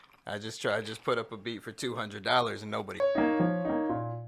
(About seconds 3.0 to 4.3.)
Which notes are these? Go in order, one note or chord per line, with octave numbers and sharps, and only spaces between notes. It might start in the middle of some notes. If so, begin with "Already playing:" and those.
Already playing: C#5
A#3 D#4
F3
A#3 D#4
A#2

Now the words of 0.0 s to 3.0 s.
I just try I just put up a beat for two hundred dollars and nobody